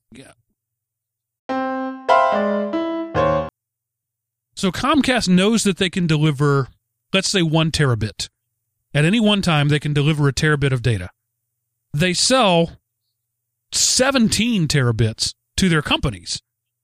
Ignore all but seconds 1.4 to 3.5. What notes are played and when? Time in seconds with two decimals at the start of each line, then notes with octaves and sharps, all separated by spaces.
1.49 C4
2.09 C5 E5 F5 G5 B5 C6
2.32 G#3 D5
2.73 E4
3.15 D#2 C5 C#5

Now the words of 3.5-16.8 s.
So Comcast knows that they can deliver, let's say, one terabit. At any one time, they can deliver a terabit of data. They sell 17 terabits to their companies,